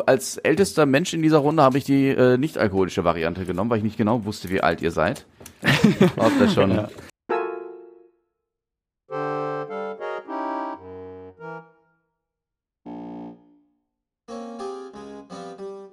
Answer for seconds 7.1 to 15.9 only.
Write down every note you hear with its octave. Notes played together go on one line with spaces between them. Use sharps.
F4 F#4 A4 A#4 G#5 E6
D3 G4 A4 C5
G3 A4 F5
F#4 G#4 A#4 C#5 D#5
C#4 D#4 E4 G4
F#2
E3 A#4
A#1
A#3 C4 C#4
C4 F4 G4 G#4
C#2 G#3
F3 G3 B3 C4 F4
G3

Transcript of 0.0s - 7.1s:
Als ältester Mensch in dieser Runde habe ich die äh, nicht-alkoholische Variante genommen, weil ich nicht genau wusste, wie alt ihr seid. Ob das schon.